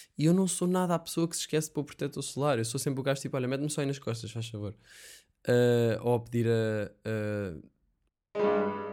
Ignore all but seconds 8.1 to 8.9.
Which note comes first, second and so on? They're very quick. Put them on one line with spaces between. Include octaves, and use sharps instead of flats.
G#3 G3 G2